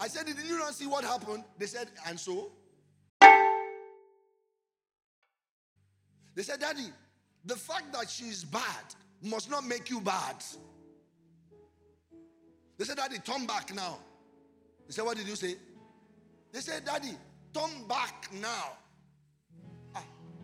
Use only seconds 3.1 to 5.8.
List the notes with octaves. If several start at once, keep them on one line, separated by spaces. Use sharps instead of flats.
G4 A4